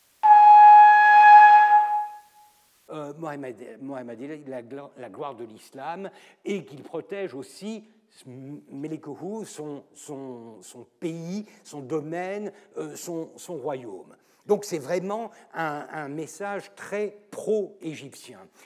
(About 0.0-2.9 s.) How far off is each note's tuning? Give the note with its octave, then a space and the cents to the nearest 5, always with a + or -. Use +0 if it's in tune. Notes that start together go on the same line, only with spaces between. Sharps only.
G#5 +15